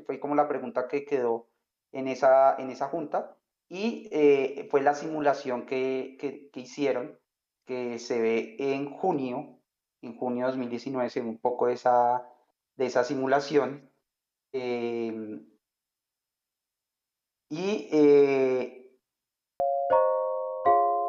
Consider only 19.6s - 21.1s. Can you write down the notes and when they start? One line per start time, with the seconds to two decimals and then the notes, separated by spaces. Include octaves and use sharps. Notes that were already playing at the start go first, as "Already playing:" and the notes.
Already playing: C#5 F5
19.90 C5 D#5 A#5 C#6
20.65 F4 G#4 C#5 F5 C6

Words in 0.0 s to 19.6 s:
Fue como la pregunta que quedó en esa, en esa junta. Y eh, fue la simulación que, que, hicieron, que se ve en junio, en junio de 2019, se ve un poco de esa, de esa simulación. Em, y eh,